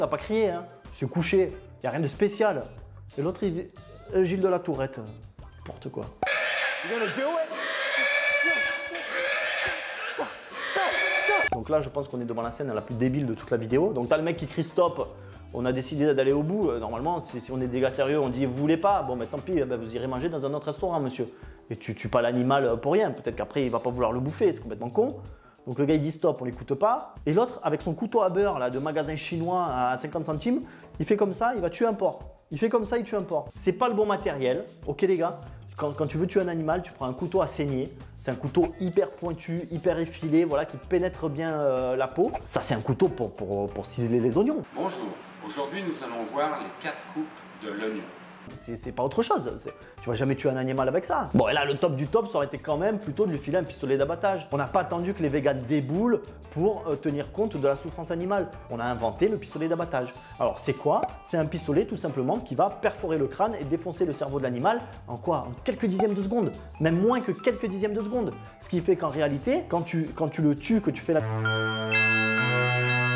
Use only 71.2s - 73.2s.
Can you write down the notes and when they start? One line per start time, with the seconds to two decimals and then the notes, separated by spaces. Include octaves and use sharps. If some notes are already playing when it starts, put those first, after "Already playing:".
Already playing: A2
71.45 F6
71.92 G#6 C7 E7
72.38 B2 F6
72.69 B2
72.85 G#6 C7 E7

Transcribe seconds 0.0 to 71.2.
n'a pas crié. Hein. Il s'est couché. Il n'y a rien de spécial. Et l'autre il dit euh, Gilles de la Tourette. N'importe quoi. Là je pense qu'on est devant la scène la plus débile de toute la vidéo. Donc t'as le mec qui crie stop on a décidé d'aller au bout. Euh, Normalement, si, on est des gars sérieux, on dit vous voulez pas, bon, mais tant pis, eh ben, vous irez manger dans un autre restaurant, monsieur. Et tu tues pas l'animal euh, pour rien. Peut-être qu'après, il va pas vouloir le bouffer, c'est complètement con. Donc le gars il dit stop, on l'écoute pas. Et l'autre, avec son couteau à beurre là, de magasin chinois à 50 centimes, il fait comme ça, il va tuer un porc. Il fait comme ça, il tue un porc. C'est pas le bon matériel, ok les gars quand tu veux tuer un animal, tu prends un couteau à saigner. C'est un couteau hyper pointu, hyper effilé, voilà, qui pénètre bien euh, la peau. Ça, c'est un couteau pour, pour, ciseler les oignons. Bonjour, aujourd'hui nous allons voir les quatre coupes de l'oignon. C'est pas autre chose. Tu vas jamais tuer un animal avec ça. Bon, et là, le top du top, ça aurait été quand même plutôt de lui filer un pistolet d'abattage. On n'a pas attendu que les véganes déboulent pour euh, tenir compte de la souffrance animale. On a inventé le pistolet d'abattage. Alors, c'est quoi? C'est un pistolet tout simplement qui va perforer le crâne et défoncer le cerveau de l'animal en quoi? En quelques dixièmes de seconde. Même moins que quelques dixièmes de seconde. Ce qui fait qu'en réalité, quand tu, quand tu le tues, que tu fais la